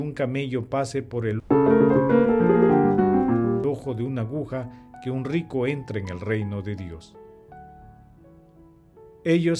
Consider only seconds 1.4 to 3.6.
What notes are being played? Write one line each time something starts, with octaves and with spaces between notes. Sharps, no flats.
C#3 A4
A3 A#4
C#3
C5
C#3
A#3 B4
A#3 A4
F3
G#4
A#3
G#4
D3 G4
G2
G2 F#4
C4
A#2
G3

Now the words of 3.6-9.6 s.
ojo de una aguja que un rico entre en el reino de Dios. Ellos